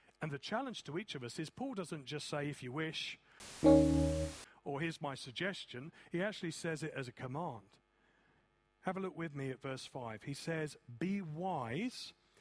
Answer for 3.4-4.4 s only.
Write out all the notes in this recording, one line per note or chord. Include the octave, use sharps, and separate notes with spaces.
D#2 D#3 C#4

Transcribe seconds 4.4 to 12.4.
or here's my suggestion, he actually says it as a command. Have a look with me at verse 5. He says, Be wise